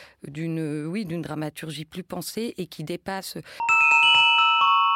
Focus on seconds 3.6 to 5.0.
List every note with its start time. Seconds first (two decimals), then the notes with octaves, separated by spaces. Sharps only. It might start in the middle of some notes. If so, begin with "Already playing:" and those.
Already playing: A#5
3.69 E6 E7
3.81 D#7
3.91 A#5 E7
4.03 F#7
4.15 A#5 E7
4.38 E6
4.61 C#6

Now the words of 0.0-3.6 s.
d'une, oui, d'une dramaturgie plus pensée et qui dépasse